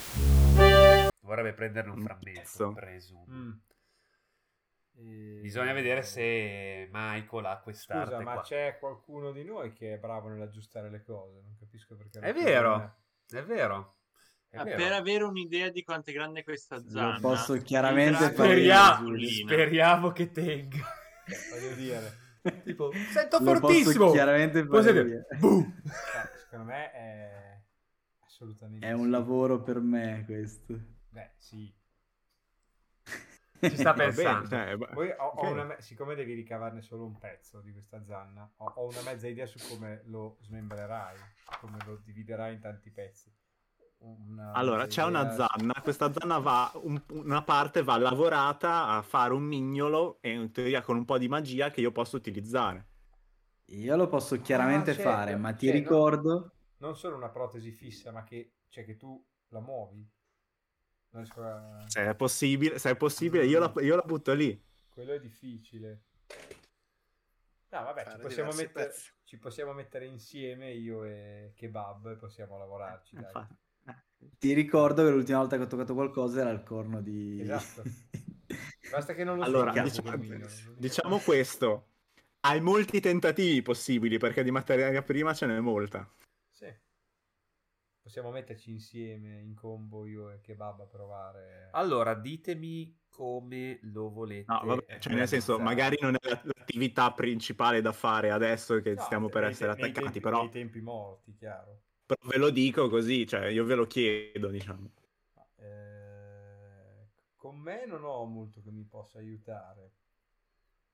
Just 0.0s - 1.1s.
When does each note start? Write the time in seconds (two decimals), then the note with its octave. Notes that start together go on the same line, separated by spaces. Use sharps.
0.16 C#2
0.58 G4 D5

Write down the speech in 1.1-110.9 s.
Vorrebbe prenderne un Un frammento, presumo. Mm. E- Bisogna vedere se Michael ha quest'arte Scusa, ma qua. c'è qualcuno di noi che è bravo nell'aggiustare le cose? Non capisco perché... È vero, è vero. È Ah, vero. per avere un'idea di quanto è grande questa zanna, posso chiaramente fare Speriamo, speriamo che tenga. Voglio dire, tipo, sento Lo fortissimo. posso chiaramente Poi boom. cioè, secondo me è assolutamente... È un sì. lavoro per me questo. Beh, sì. Ci sta bene, pensando. cioè, Poi ho, ho ok. una me- siccome devi ricavarne solo un pezzo di questa zanna, ho, ho una mezza idea su come lo smembrerai, come lo dividerai in tanti pezzi. Una Allora, mezza c'è una idea- zanna, questa zanna va, un- una parte va lavorata a fare un mignolo e in teoria con un po' di magia che io posso utilizzare. Io lo posso chiaramente Ah, certo. fare, ma ti Cioè, ricordo... Non solo una protesi fissa, ma che, cioè, che tu la muovi. Non a... Se è possibile, se è possibile io, la, io la butto lì. Quello è difficile. No, vabbè, ci possiamo, pezzi. ci possiamo mettere insieme io e Kebab e possiamo lavorarci, dai. Infatti. Ti ricordo che l'ultima volta che ho toccato qualcosa era il corno di... Esatto. Basta che non lo Allora, so, diciamo, diciamo questo. Hai molti tentativi possibili perché di materia prima ce n'è molta. Sì. Possiamo metterci insieme in combo io e Kebab a provare. Allora, ditemi come lo volete. No, vabbè, cioè nel senso, magari non è la- l'attività principale da fare adesso che No, stiamo per nei- essere nei attaccati, tempi- però, Nei tempi morti, chiaro. Però ve lo dico così, cioè io ve lo chiedo, diciamo. Eh, con me non ho molto che mi possa aiutare.